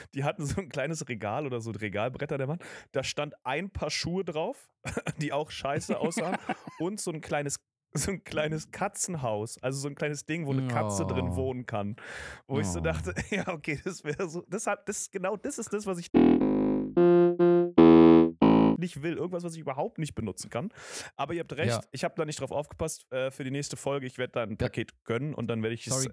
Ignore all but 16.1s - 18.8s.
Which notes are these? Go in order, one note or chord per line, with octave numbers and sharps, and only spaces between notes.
E1
G#1
F3
F3
E2
A1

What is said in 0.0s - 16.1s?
Die hatten so ein kleines Regal oder so ein Regalbretter der Wand. Da stand ein paar Schuhe drauf, die auch scheiße aussahen und so ein kleines so ein kleines Katzenhaus, also so ein kleines Ding, wo eine Katze Oh. drin wohnen kann. Wo ich so Oh. dachte, ja, okay, das wäre so, das hat, das genau, das ist das, was ich